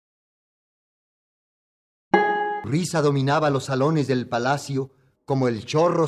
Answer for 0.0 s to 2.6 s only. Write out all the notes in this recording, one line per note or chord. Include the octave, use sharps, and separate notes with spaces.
G#4